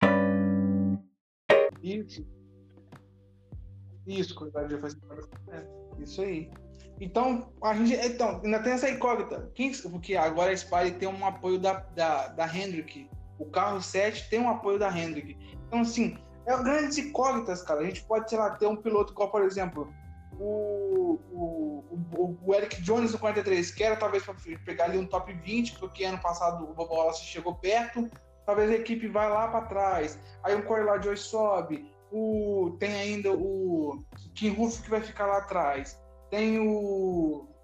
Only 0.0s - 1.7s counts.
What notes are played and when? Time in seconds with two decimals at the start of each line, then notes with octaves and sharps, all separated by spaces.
0.03 G2 C#4 B4 D5 B5
1.50 F4 G4 G#4 A#4 C#5 D#5